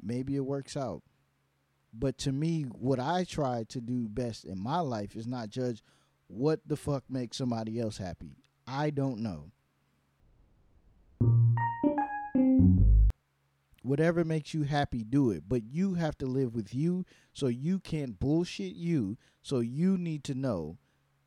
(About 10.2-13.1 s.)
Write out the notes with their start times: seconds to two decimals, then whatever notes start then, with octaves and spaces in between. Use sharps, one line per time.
11.21 A#2
11.57 A#5
11.84 D4
11.98 G#5
12.35 C4
12.59 F#2
12.78 G#1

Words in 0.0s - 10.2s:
Maybe it works out. But to me, what I try to do best in my life is not judge what the fuck makes somebody else happy. I don't know.